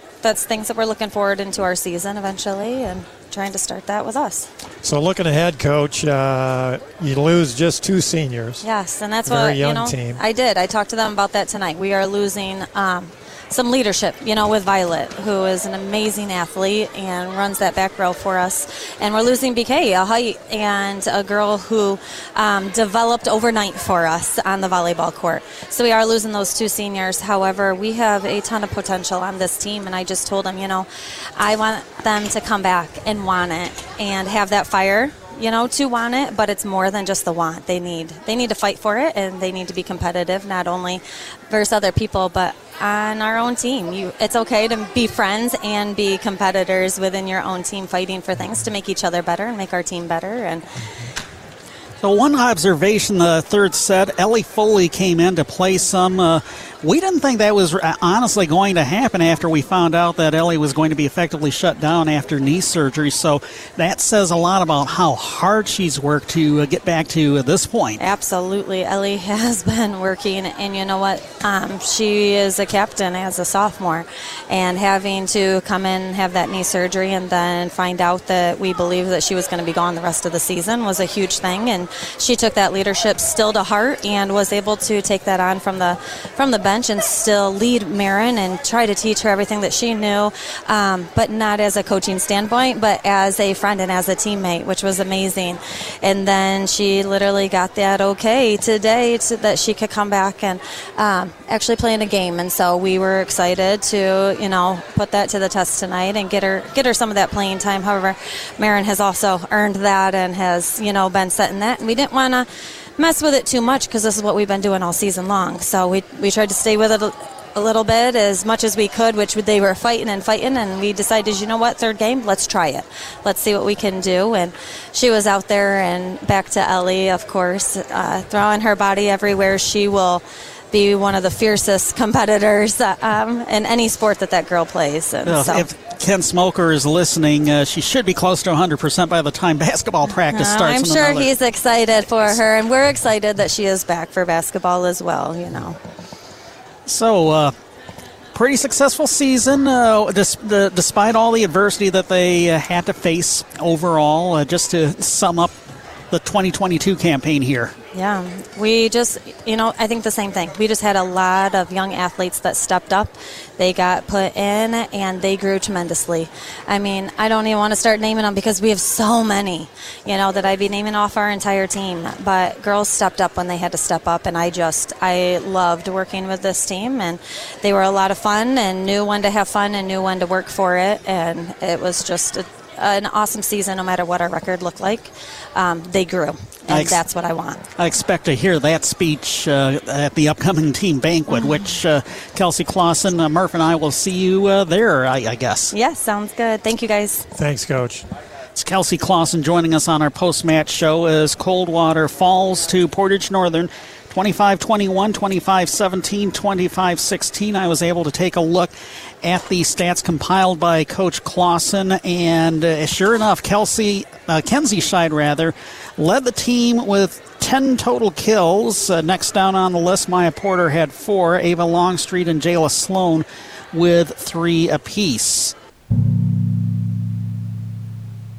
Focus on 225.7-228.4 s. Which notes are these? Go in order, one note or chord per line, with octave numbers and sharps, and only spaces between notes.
A2 C#3 F3 A#3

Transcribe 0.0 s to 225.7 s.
that's things that we're looking forward into our season eventually and trying to start that with us. So looking ahead, Coach, uh, you lose just two seniors. Yes, and that's Very what young you know. team. I did. I talked to them about that tonight. We are losing um, some leadership, you know, with Violet, who is an amazing athlete and runs that back row for us. And we're losing BK, a height and a girl who um, developed overnight for us on the volleyball court. So we are losing those two seniors. However, we have a ton of potential on this team, and I just told them, you know, I want them to come back and want it and have that fire you know, to want it, but it's more than just the want. They need they need to fight for it, and they need to be competitive, not only versus other people, but on our own team. You, it's okay to be friends and be competitors within your own team, fighting for things to make each other better and make our team better. And So one observation, the third set, Ellie Foley came in to play some. Uh, we didn't think that was uh, honestly going to happen after we found out that Ellie was going to be effectively shut down after knee surgery. So that says a lot about how hard she's worked to uh, get back to this point. Absolutely. Ellie has been working, and you know what? Um, she is a captain as a sophomore, and having to come in have that knee surgery and then find out that we believe that she was going to be gone the rest of the season was a huge thing. And she took that leadership still to heart and was able to take that on from the from the bench and still lead Marin and try to teach her everything that she knew, um, but not as a coaching standpoint, but as a friend and as a teammate, which was amazing. And then she literally got that okay today to, that she could come back and um, actually play in a game. And so we were excited to, you know, put that to the test tonight and get her get her some of that playing time. However, Marin has also earned that and has, you know, been setting that. And we didn't want to mess with it too much because this is what we've been doing all season long. So we we tried to stay with it. A, a little bit as much as we could, which they were fighting and fighting, and we decided, you know what, third game, let's try it. Let's see what we can do. And she was out there and back to Ellie, of course, uh, throwing her body everywhere. She will be one of the fiercest competitors um, in any sport that that girl plays. And Well, so. if Ken Smoker is listening, uh, she should be close to 100% by the time basketball practice Uh, starts. I'm sure another- he's excited for her, and we're excited that she is back for basketball as well. You know. So, uh, pretty successful season, uh, dis- the, despite all the adversity that they uh, had to face overall. Uh, just to sum up the 2022 campaign here? Yeah, we just, you know, I think the same thing. We just had a lot of young athletes that stepped up. They got put in and they grew tremendously. I mean, I don't even want to start naming them because we have so many, you know, that I'd be naming off our entire team. But girls stepped up when they had to step up, and I just, I loved working with this team, and they were a lot of fun and knew when to have fun and knew when to work for it, and it was just a, an awesome season no matter what our record looked like. Um, they grew, and ex- that's what I want. I expect to hear that speech uh, at the upcoming team banquet, Mm-hmm. which uh, Kelsey Clausen, uh, Murph, and I will see you uh, there, I, I guess. Yes, sounds good. Thank you guys. Thanks, Coach. It's Kelsey Clausen joining us on our post match show as Coldwater falls to Portage Northern. 25 21, 25 17, 25 16. I was able to take a look at the stats compiled by Coach Clausen, and uh, sure enough, Kelsey, uh, Kenzie Scheid, rather, led the team with 10 total kills. Uh, next down on the list, Maya Porter had four, Ava Longstreet and Jayla Sloan with three apiece.